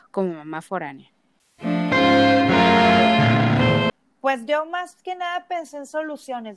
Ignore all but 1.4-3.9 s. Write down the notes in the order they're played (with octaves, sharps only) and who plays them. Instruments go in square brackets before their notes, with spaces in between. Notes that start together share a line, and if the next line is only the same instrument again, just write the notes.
[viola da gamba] F3 A3 D4
[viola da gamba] G#2 C#4 F4 [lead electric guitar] C5
[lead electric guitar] F#3 A#4 [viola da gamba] A3 F4 G#4
[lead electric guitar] A#2 D3
[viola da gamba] E2 A3 C5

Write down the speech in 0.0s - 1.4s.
como mamá foránea.